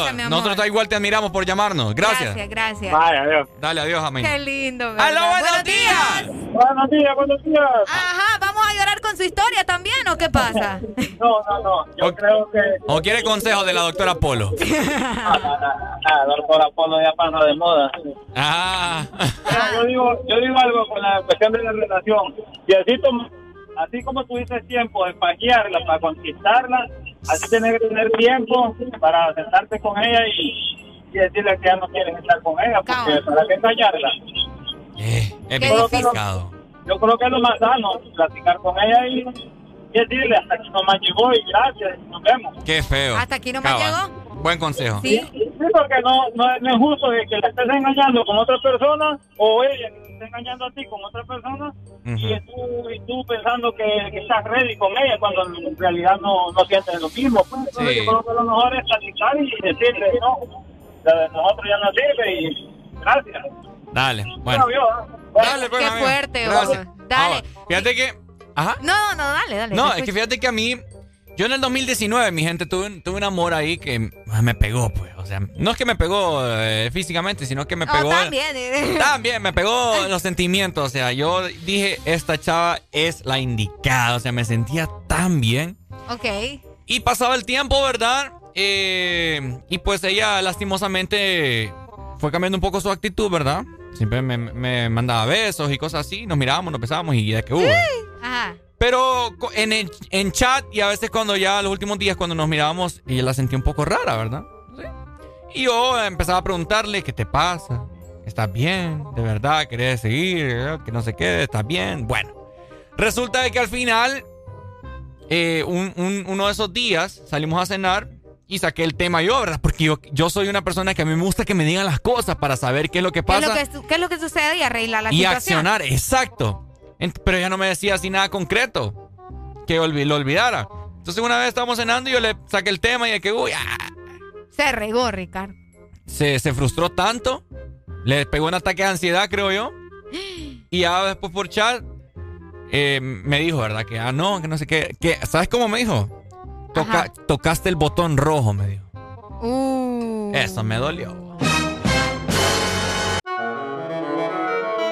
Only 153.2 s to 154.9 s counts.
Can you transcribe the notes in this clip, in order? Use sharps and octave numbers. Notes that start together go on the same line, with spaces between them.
F#4
A#2
C#3
E3
E3
D3
E3
F#3
A#4
A3
E4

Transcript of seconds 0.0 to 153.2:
Gracias. Nosotros igual te admiramos por llamarnos. Gracias. Gracias, gracias. Vaya, adiós. Dale, adiós, amén. Qué lindo, ¿verdad? ¡Aló, buenos días! Buenos días, buenos días. Ajá, ¿vamos a llorar con su historia también o qué pasa? No, no, no. Yo creo que. ¿O quiere consejo de la doctora Polo? Ah, doctora Polo ya pasa de moda. Ah. Yo digo, yo digo algo con la cuestión de la relación. Y así como, así como tuviste tiempo de pajearla para conquistarla, así tienes que tener tiempo para sentarte con ella y, y decirle que ya no quieres estar con ella, porque para qué engañarla. Es bien difícil. complicado. Yo creo que es lo más sano, platicar con ella y, y decirle hasta aquí nomás llegó y gracias, nos vemos. Qué feo. Hasta aquí nomás Cabal. Buen consejo. Sí, porque no, no, es- no es justo que la estés engañando con otra persona o ella esté engañando a ti con otra persona y, tú, y tú pensando que, que estás ready con ella cuando en realidad no, no sientes lo mismo. Pues, Entonces, Sí. Yo creo que lo mejor es platicar y decirle, no, la de nosotros ya no sirve y gracias. Dale, bueno. Bueno, yo, Dale, pues, Qué amigo. fuerte. Dale. Ah, fíjate que. Ajá. No, no, dale, dale. No, es que fíjate que a mí. Yo en el 2019, mi gente, tuve, tuve un amor ahí que me pegó, pues. O sea, no es que me pegó eh, físicamente, sino que me pegó. también. eh. También me pegó los sentimientos. O sea, yo dije, esta chava es la indicada. O sea, me sentía tan bien. Ok. Y pasaba el tiempo, ¿verdad? Eh, y pues ella lastimosamente fue cambiando un poco su actitud, ¿verdad? Siempre me, me mandaba besos y cosas así. Nos mirábamos, nos besábamos y de que uh. Ajá. Pero en, el- en chat y a veces cuando ya los últimos días cuando nos mirábamos, ella la sentía un poco rara, ¿verdad? Sí. Y yo empezaba a preguntarle, ¿qué te pasa? ¿Estás bien? ¿De verdad querés seguir? Que no se quede, ¿estás bien? Bueno, resulta de que al final, eh, un- un- uno de esos días salimos a cenar y saqué el tema yo, ¿verdad? Porque yo, yo soy una persona que a mí me gusta que me digan las cosas para saber qué es lo que ¿Qué es, pasa lo que, qué es lo que sucede y arreglar la y situación? accionar, exacto. Pero ella no me decía así nada concreto que lo olvidara. Entonces una vez estábamos cenando y yo le saqué el tema y de que, uy, ah, Se regó, Ricardo. se, se frustró tanto, le pegó un ataque de ansiedad, creo yo. Y ya después por chat eh, me dijo, ¿verdad? Que, ah, no, que no sé qué. Que, ¿Sabes cómo me dijo? Toca- tocaste el botón rojo, me dijo. Uh. Eso me dolió.